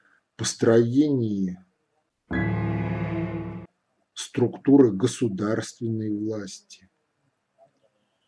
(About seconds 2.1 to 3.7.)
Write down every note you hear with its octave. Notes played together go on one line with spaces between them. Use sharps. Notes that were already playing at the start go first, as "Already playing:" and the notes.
D1 E3 F3 G#6 B6